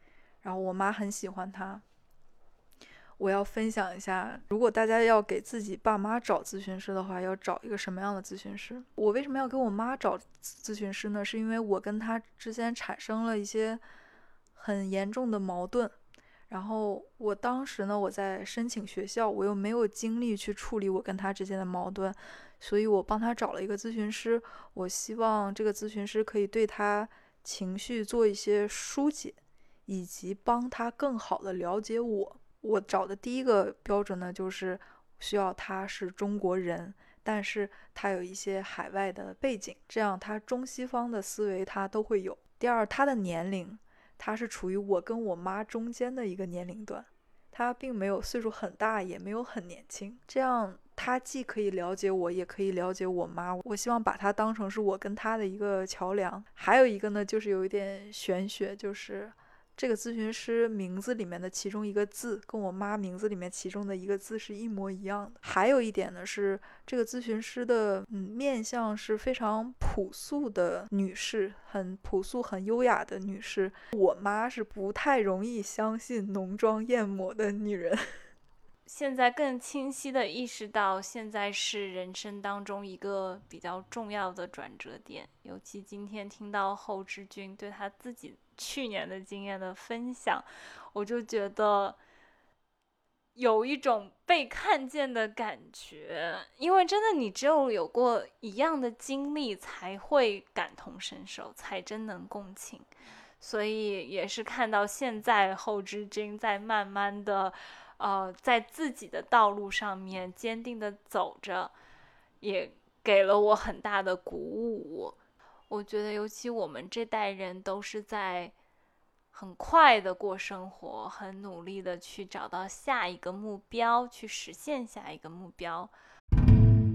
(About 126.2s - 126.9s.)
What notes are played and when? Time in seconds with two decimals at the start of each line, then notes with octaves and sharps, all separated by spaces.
126.32 A2
126.37 D#3
126.43 A#2
126.48 A2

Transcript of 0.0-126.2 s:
然后我妈很喜欢他。我要分享一下，如果大家要给自己爸妈找咨询师的话，要找一个什么样的咨询师？我为什么要给我妈找咨询师呢？是因为我跟她之间产生了一些很严重的矛盾，然后我当时呢，我在申请学校，我又没有精力去处理我跟她之间的矛盾，所以我帮她找了一个咨询师。我希望这个咨询师可以对她情绪做一些疏解，以及帮她更好的了解我。我找的第一个标准呢，就是需要他是中国人，但是他有一些海外的背景，这样他中西方的思维他都会有。第二，他的年龄，他是处于我跟我妈中间的一个年龄段，他并没有岁数很大，也没有很年轻，这样他既可以了解我，也可以了解我妈。我希望把他当成是我跟他的一个桥梁。还有一个呢，就是有一点玄学，就是。这个咨询师名字里面的其中一个字，跟我妈名字里面其中的一个字是一模一样的。还有一点呢，是这个咨询师的嗯面相是非常朴素的女士，很朴素、很优雅的女士。我妈是不太容易相信浓妆艳抹的女人。现在更清晰的意识到，现在是人生当中一个比较重要的转折点。尤其今天听到后志君对他自己。去年的经验的分享，我就觉得有一种被看见的感觉，因为真的，你只有有过一样的经历，才会感同身受，才真能共情。所以也是看到现在后知君在慢慢的，呃，在自己的道路上面坚定的走着，也给了我很大的鼓舞。我觉得，尤其我们这代人都是在很快的过生活，很努力的去找到下一个目标，去实现下一个目标，